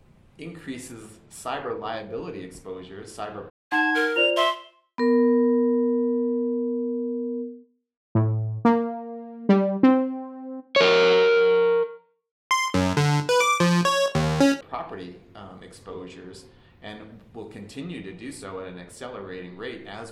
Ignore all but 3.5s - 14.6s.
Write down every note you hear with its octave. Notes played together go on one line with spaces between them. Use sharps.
D#4 F#5 A5 C6 G#6
A#4
F4 C5 D5 F7
E5 C6
B3 A#4
A2
A#3
G3
C4
A#4 C#5
C6
F#2
D3
B4
D6
F3
C#5
D#2
C#4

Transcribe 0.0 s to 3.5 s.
increases cyber liability exposures, cyber